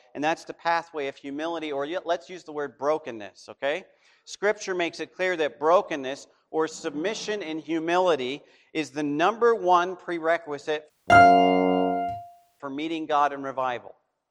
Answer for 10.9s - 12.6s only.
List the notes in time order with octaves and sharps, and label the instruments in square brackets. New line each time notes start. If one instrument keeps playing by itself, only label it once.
[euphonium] F#2 [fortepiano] F5 F6